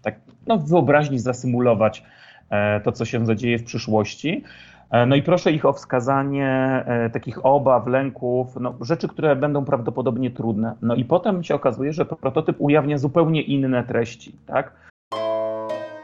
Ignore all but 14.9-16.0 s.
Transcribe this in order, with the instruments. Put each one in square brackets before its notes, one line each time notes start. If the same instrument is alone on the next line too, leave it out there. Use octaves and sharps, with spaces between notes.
[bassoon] A2 [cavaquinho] E4 C6
[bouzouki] D#4 C5